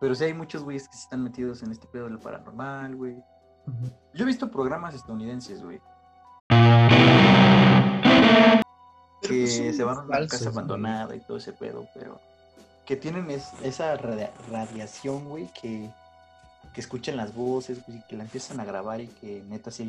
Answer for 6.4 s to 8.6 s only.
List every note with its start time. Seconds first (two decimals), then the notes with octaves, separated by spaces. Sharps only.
6.51 A#2
6.90 C3 A3 B3 E4 G4 B4
7.18 C3 F#3 G3 A#4
8.05 B3 C4 E4 C5
8.22 A3 A#3